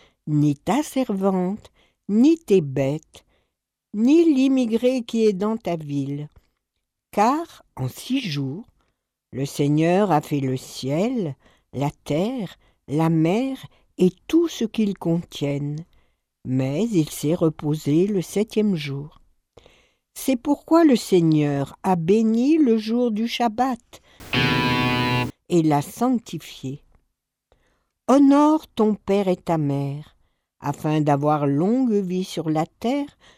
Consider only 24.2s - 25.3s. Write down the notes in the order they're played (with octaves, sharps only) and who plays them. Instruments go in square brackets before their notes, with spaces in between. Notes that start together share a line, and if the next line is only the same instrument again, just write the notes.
[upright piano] F1 D#2 D#3 G#3 C4 [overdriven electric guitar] B2